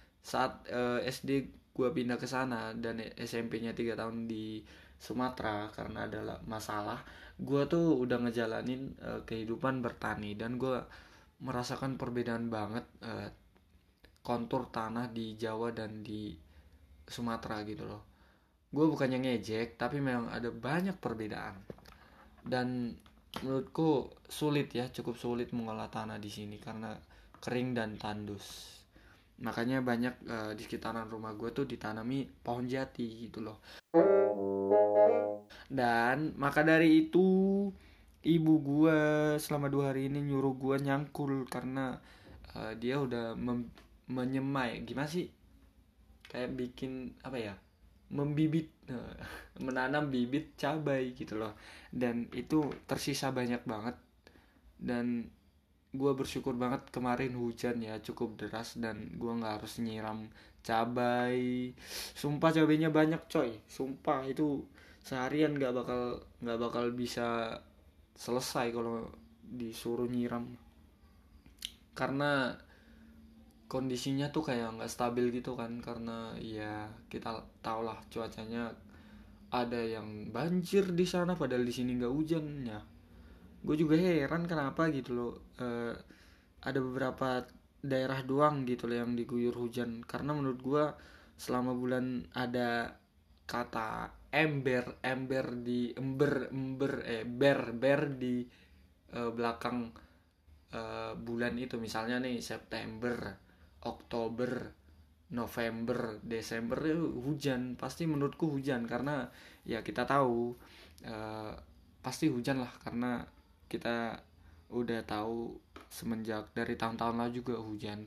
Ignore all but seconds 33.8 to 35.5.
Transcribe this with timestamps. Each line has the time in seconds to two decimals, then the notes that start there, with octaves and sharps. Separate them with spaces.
33.94 E3
34.00 G#2 G3
34.35 G2
34.70 G#2 G#3
34.95 G#3
35.06 A#3